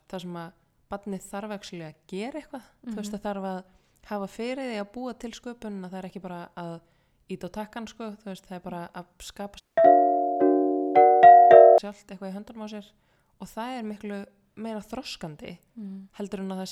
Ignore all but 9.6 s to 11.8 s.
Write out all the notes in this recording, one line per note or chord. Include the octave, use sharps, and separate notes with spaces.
E5
D4 F#4 A#4 C#5 F5
D4 F#4 A#4 C#5
F#4 A#4 D5 F#5
F5
F#4 A#4 D5 E5